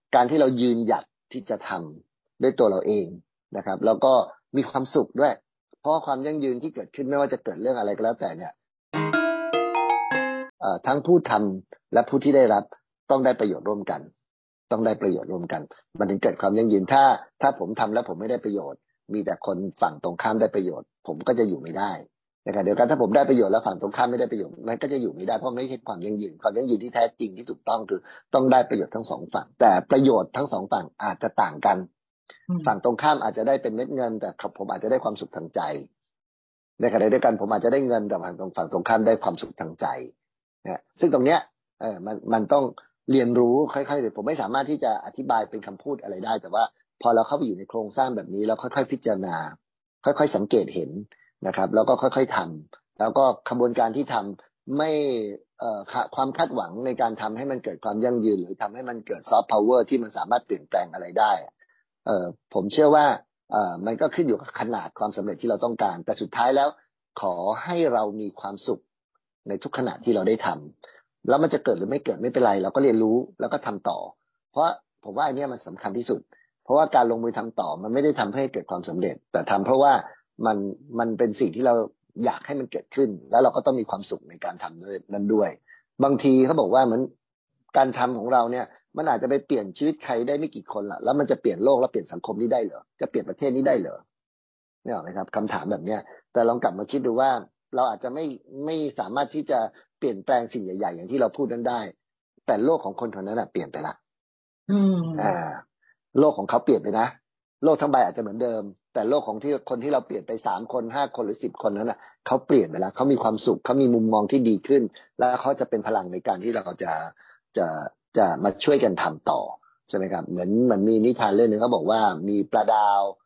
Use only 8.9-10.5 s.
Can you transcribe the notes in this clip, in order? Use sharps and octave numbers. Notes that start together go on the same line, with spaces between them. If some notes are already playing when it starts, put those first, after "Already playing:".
D#3 G3 G#3
D#4 E4 F6
F4 A#4
G5 A#5
G#5
C4 C5 G#6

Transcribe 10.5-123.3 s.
ทั้งผู้ทำและผู้ที่ได้รับต้องได้ประโยชน์ร่วมกันต้องได้ประโยชน์ร่วมกันมันถึงเกิดความยั่งยืนถ้าถ้าผมทำแล้วผมไม่ได้ประโยชน์มีแต่คนฝั่งตรงข้ามได้ประโยชน์ ผมก็จะอยู่ไม่ได้ในขณะเดียวกันถ้าผมได้ประโยชน์แล้วฝั่งตรงข้ามไม่ได้ประโยชน์มันก็จะอยู่ไม่ได้เพราะไม่ใช่ความยั่งยืนความยั่งยืนที่แท้จริงที่ถูกต้องคือต้องได้ประโยชน์ทั้งสองฝั่ง แต่ประโยชน์ทั้งสองฝั่งอาจจะต่างกันฝั่งตรงข้ามอาจจะได้เป็นเม็ดเงิน แต่ผมอาจจะได้ความสุขทางใจในขณะเดียวกันผมอาจจะได้เงินแต่ฝั่งตรงฝั่งตรงข้ามได้ความสุขทางใจนะซึ่งตรงเนี้ยเออมันมันต้องเรียนรู้ค่อยๆเลยผมไม่สามารถที่จะอธิบายเป็นคำพูดอะไรได้ แต่ว่าพอเราเข้าไปอยู่ในโครงสร้างแบบนี้แล้วค่อยๆพิจารณาค่อยๆสังเกตเห็นนะครับ แล้วก็ค่อยๆทำแล้วก็ขบวนการที่ทำไม่ความคาดหวังในการทำให้มันเกิดความยั่งยืน หรือทำให้มันเกิดซอฟต์พาวเวอร์ที่มันสามารถเปลี่ยนแปลงอะไรได้เออผมเชื่อว่าเออมันก็ขึ้นอยู่กับขนาดความสำเร็จที่เราต้องการ แต่สุดท้ายแล้วขอให้เรามีความสุขในทุกขณะที่เราได้ทำแล้วมันจะเกิดหรือไม่เกิดไม่เป็นไร เราก็เรียนรู้แล้วก็ทำต่อเพราะผมว่าอันนี้มันสำคัญที่สุดเพราะว่าการลงมือทำต่อมันไม่ได้ทำให้เกิดความสำเร็จ แต่ทำเพราะว่ามันมันเป็นสิ่งที่เราอยากให้มันเกิดขึ้น แล้วเราก็ต้องมีความสุขในการทำด้วยนั้นด้วยบางทีเขาบอกว่ามือนการทำของเราเนี่ยมันอาจจะไปเปลี่ยนชีวิตใครได้ไม่กี่คนละแล้วมันจะเปลี่ยนโลกแล้วเปลี่ยนสังคมนี้ได้เหรอจะเปลี่ยนประเทศนี้ได้เหรอเนี่ยหรอครับคำถามแบบเนี้ยแต่ลองกลับมาคิดดูว่าเราอาจจะไม่ไม่สามารถที่จะเปลี่ยนแปลงสิ่งใหญ่ ๆ อย่างที่เราพูดนั้นได้แต่โลกของคนคนนั้นเปลี่ยนไปละอืมอ่าโลกของเขาเปลี่ยนไปนะโลกทั้งใบอาจจะเหมือนเดิมแต่โลกของที่คนที่เราเปลี่ยนไปสามคนห้าคนหรือสิบคนนั้นอะเขาเปลี่ยนไปแล้วเขามีความสุขเขามีมุมมองที่ดีขึ้นแล้วเขาจะเป็นพลังในการที่เราจะจะจะมาช่วยกันทำต่อใช่ไหมครับ เหมือนเหมือนมีนิทานเรื่องหนึ่งเขาบอกว่ามีปลาดาว